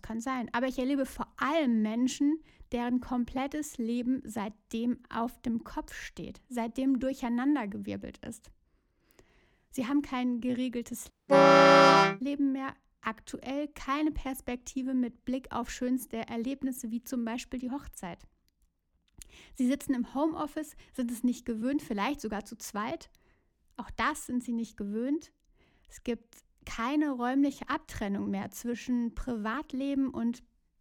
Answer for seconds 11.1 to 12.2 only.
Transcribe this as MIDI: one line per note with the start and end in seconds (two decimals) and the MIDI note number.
11.31 12.10 52
11.31 12.10 55
11.31 11.94 61